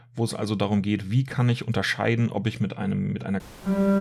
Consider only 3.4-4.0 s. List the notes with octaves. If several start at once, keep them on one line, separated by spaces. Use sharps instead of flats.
G3